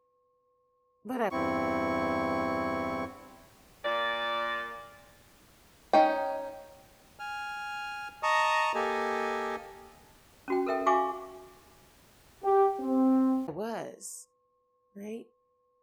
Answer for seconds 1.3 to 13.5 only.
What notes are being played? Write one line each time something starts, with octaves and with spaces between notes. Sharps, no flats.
E2 G2 C4 E4 C#6
A#2 D5
C#4 D#4 G5
G#5 F6
D#5 A5 A#5 C#6 D#6
A#3 G4 A4 D#5 G#5
C#4 F#4 G5
A4 A#4 E5 G5
F#4 E5 F5 G#5 C#6 D6
G4
C4